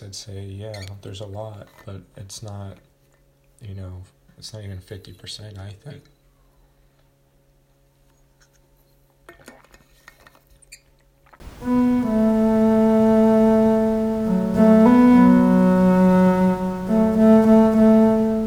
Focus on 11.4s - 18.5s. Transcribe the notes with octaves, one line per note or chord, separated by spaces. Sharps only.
B3
A3
F#3
A3
B3
F#3
A3
A3
A3
A3